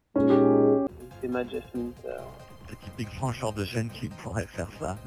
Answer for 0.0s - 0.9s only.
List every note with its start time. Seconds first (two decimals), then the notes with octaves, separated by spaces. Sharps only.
0.16 A#2 G#3 C#4 D#4 G#4
0.30 G4